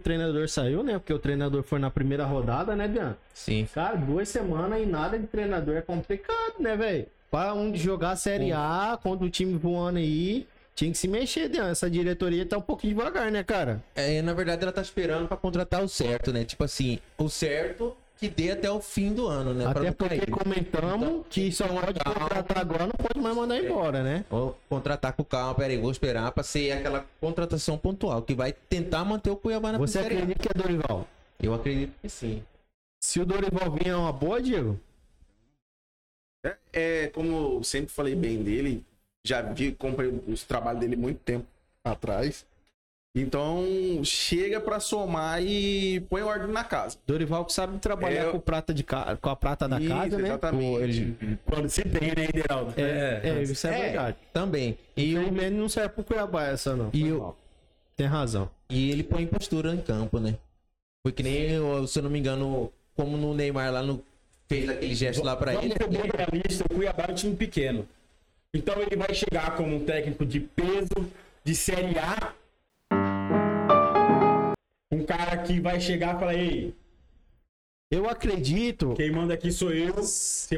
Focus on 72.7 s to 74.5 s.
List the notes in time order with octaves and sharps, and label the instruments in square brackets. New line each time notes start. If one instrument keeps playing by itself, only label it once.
[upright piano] G2
E3 G#3
D2 D5 D6
G#4 G#5
C3 E3 G#3
G#4 G#5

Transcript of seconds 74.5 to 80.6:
um cara que vai chegar e falar, ei, Eu acredito. quem manda aqui sou eu, você